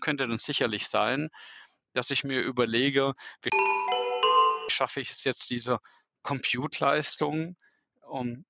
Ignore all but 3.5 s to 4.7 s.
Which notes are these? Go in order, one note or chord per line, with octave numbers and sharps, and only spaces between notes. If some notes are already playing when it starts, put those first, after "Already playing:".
G4 A5
B5
A5
B4 F#5
A4 C6